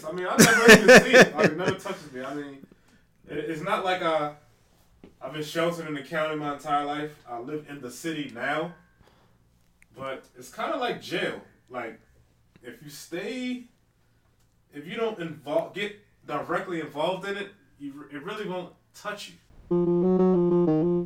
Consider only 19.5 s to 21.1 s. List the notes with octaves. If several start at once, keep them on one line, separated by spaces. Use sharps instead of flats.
F3
F3
F#3
F#3
F3
F3
D#3
F3